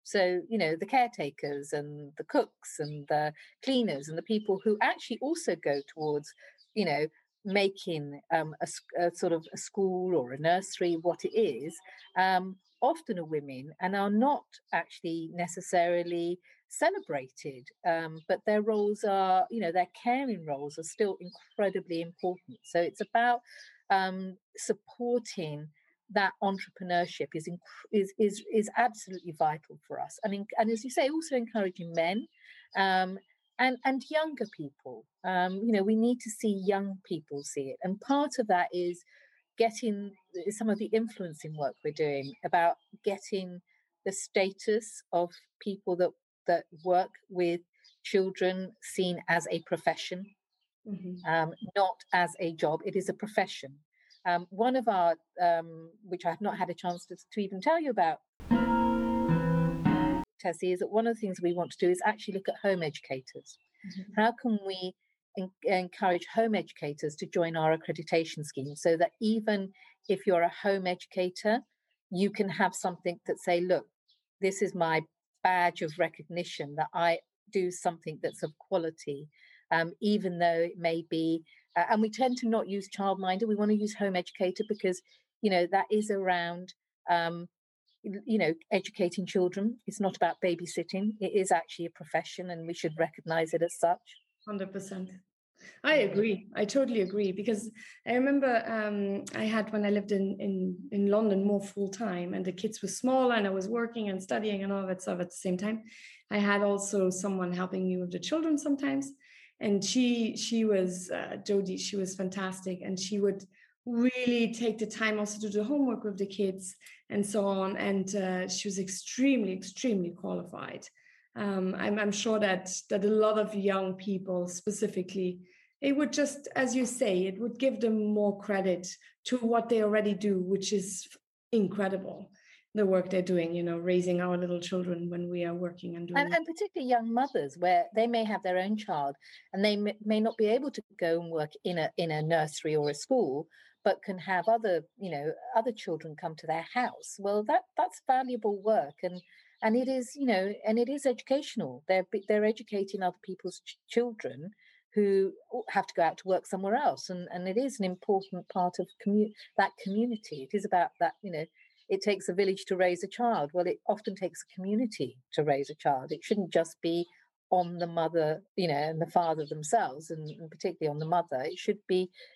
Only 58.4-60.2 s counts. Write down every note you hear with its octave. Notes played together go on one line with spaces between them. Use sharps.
A#3 C4 E4 A#4
E3 C4
F#3 C4 C#4 D#4 F4 G#4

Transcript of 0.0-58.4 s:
So, you know, the caretakers and the cooks and the cleaners and the people who actually also go towards, you know, making um, a, a, sort of a school or a nursery what it is um, often are women and are not actually necessarily celebrated um, but their roles are you know their caring roles are still incredibly important. So it's about um, supporting that entrepreneurship is, is is is absolutely vital for us. And in, and as you say also encouraging men um, and and younger people um, you know we need to see young people see it and part of that is getting some of the influencing work we're doing about getting the status of people that that work with children seen as a profession, mm-hmm. um, not as a job. It is a profession. Um, one of our, um, which I have not had a chance to, to, even tell you about,